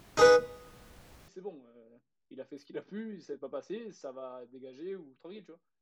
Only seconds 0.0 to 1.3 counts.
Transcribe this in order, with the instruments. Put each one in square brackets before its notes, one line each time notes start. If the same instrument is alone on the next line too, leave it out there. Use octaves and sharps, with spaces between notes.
[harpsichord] D#4 G#4 B4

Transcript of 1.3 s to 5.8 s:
c'est bon, euh, il a fait ce qu'il a pu, il s'est pas passé, ça va dégager ou tranquille, tu vois.